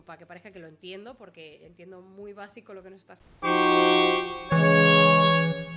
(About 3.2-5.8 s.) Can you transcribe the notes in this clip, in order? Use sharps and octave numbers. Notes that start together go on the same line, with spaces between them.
F3 D#4 F#4 G4 C5 C#6
C#3 E3 G#3 C#5